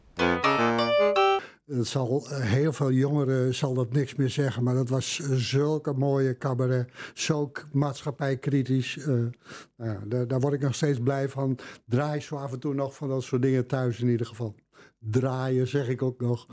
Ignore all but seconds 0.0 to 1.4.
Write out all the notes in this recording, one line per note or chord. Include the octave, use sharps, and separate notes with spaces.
F2 B3
C#3 D#4 A4 D6
A#2
D5
G#3
G4 E6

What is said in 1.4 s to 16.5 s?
Het zal, eh, heel veel jongeren zal dat niks meer zeggen, maar dat was eh, zulke mooie cabaret. Zo maatschappijkritisch. eh, nou daar, daar word ik nog steeds blij van. Draai zo af en toe nog van dat soort dingen thuis in ieder geval. Draaien zeg ik ook nog.